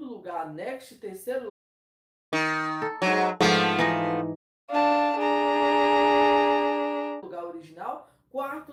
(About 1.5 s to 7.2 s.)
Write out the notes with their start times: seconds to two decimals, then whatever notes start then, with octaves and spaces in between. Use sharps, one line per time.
2.33 D#3
2.82 A4
3.02 G#2 F#3
3.41 G#2 F3 A3 B3 D4 F4
3.79 E3 D#4 D#5
4.70 D4 F5 A5
5.19 D4 G#4 A#5